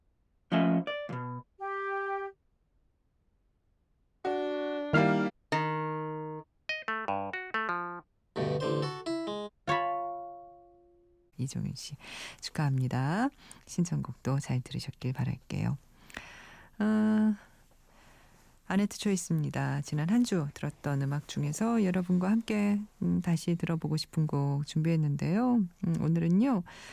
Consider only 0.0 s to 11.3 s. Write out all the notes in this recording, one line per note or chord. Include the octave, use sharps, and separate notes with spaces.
F3 A3 C#4 D#5 E5 G#5
D5
C#2 B2
G4
D4 F#4
D#3 G3 A#3 E4 F5
D#3
D#5
A3
G2
F#4
A3
F3
D2 G2 B2
A1 D3 C5
F#4 A4
E4
G#3
F4 C#5 A5 B5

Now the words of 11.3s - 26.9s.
이종윤 씨 축하합니다. 신청곡도 잘 들으셨길 바랄게요. 아, 아네뜨 Choice입니다. 지난 한 주 들었던 음악 중에서 여러분과 함께 음, 다시 들어보고 싶은 곡 준비했는데요. 음, 오늘은요.